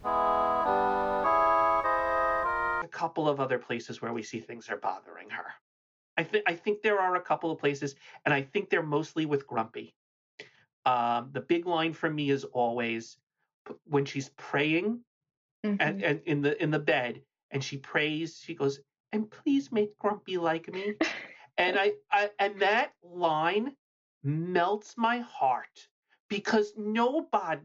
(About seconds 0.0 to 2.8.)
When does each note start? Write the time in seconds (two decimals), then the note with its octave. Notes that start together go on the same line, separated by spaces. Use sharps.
0.04 G#3 B3 E4 G#4
0.64 G3 B3 D4
1.23 E4 G#4 C#5
1.84 E4 G#4 C5 D#5
2.43 F4 A#4 D#5